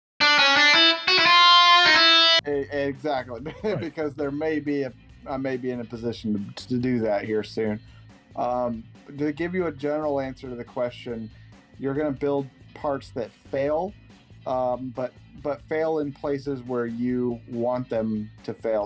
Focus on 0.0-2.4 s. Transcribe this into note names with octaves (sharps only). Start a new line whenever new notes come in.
D4
C#4
D4
E4
F#4
E4
F4
D#4
E4